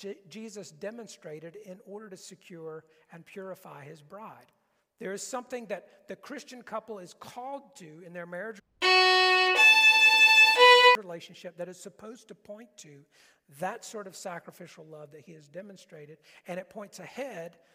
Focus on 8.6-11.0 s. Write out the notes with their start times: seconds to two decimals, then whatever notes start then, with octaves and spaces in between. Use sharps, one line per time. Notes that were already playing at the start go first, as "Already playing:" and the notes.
8.82 F#4
9.56 A5
10.57 B4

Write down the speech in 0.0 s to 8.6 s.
J- Jesus demonstrated in order to secure and purify his bride. There is something that the Christian couple is called to in their marriage